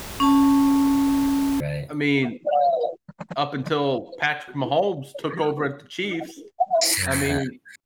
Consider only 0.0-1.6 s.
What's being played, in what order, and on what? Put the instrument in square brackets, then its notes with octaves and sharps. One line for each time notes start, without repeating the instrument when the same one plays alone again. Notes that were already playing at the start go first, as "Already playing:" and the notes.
[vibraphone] C#4 A5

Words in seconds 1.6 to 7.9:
right. I mean, up until Patrick Mahomes took over at the Chiefs, I mean,